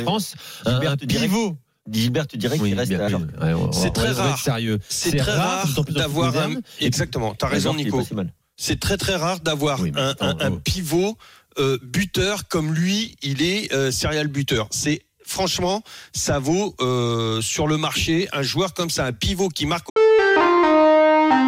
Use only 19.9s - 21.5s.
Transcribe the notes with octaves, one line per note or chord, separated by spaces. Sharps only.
A4
G4
D#4
F4
D#4
C4